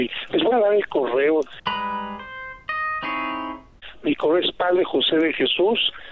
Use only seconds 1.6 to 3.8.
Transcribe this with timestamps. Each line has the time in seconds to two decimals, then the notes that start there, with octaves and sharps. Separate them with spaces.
1.67 G3 G#3 B4 A#5 B5
2.19 C5
2.69 D#5
3.03 C4 D#4 E4 G#4 C#5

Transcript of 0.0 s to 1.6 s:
Y les voy a dar el correo,